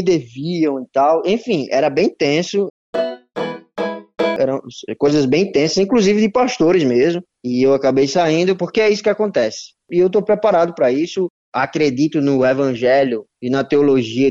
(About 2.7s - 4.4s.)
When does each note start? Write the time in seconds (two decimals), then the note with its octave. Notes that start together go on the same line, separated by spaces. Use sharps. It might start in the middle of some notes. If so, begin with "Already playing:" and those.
2.94 B3 F#4 E5
3.36 E3 G#3 B3 B4
3.78 G#3 E4 B4
4.19 G#3 E4 B4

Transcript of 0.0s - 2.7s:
deviam e tal. Enfim, era bem tenso,